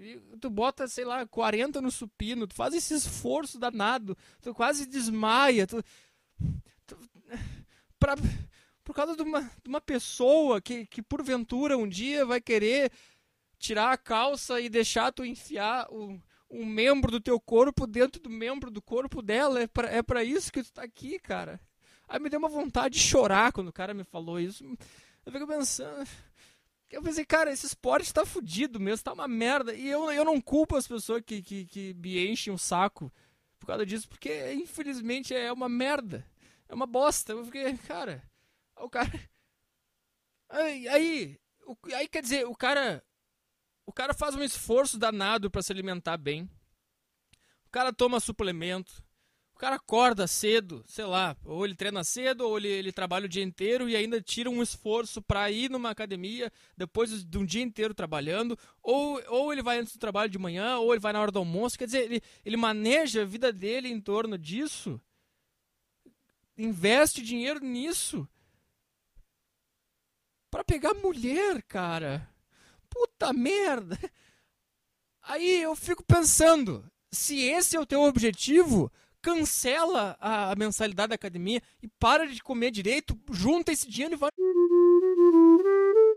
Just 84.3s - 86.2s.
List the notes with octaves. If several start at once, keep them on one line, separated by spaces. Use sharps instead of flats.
F#4
F4
F4
F#4
F4
E4
F#4
G4
A4